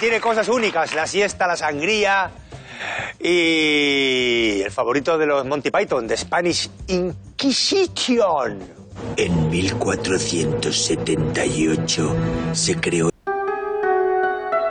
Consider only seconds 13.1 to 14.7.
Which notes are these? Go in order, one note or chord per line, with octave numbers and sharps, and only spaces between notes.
G4
G#4
F#4
F#5
E5